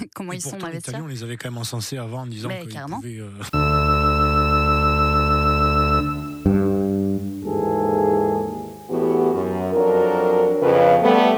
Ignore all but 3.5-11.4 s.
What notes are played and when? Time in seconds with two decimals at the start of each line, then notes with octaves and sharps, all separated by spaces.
3.53 D2 E6
6.46 G2
7.44 D#2 G#2 E3 G#4 A4
8.90 E2 A2 E3 B3 F#4 G4
9.33 F#2
9.73 F2 F#3 D4 A#4
10.62 F2 C#3 B4
11.02 G3 A3 B3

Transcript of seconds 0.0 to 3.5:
comment Et ils sont pourtant, l'Italie, vestiaire. on les avait quand même encensés avant en disant qu'ils pouvaient euh,